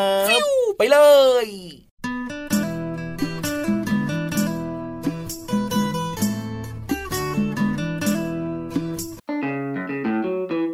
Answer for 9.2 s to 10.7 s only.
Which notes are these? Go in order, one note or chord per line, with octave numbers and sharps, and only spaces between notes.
D4
C#3
F#2
C#3
A2
F#3
E3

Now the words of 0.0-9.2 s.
บไปเลย